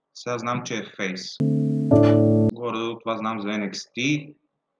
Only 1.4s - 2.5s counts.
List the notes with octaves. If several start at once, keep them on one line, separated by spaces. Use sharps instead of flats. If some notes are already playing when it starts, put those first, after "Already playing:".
Already playing: D3 A3 C4
A2 A3 D4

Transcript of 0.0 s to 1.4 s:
Сега знам, че е фейс.